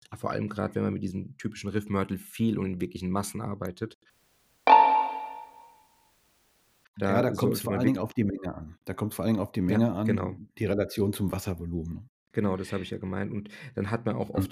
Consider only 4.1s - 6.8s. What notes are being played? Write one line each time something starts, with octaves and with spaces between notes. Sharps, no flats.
G5 A5 A#5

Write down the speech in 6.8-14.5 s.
Ja, da Da kommt's sollte vor allen Dingen auf die Menge an. Da kommt's vor allen Dingen auf die Ja, Menge genau. an, die Relation zum Wasservolumen, ne? Genau, das habe ich ja gemeint. Und dann hat man auch oft Mhm.